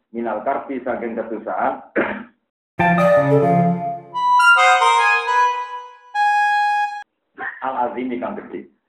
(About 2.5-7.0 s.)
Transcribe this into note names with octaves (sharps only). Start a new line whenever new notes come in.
F3 F5 G5 A5
D5 D#5 D#6
C#3
A4
F3 F5
B5
F6
C5 F#5 D#6
A#4 C6
G#5
B4
G#5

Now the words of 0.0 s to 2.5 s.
Minal karpi saking kesusahan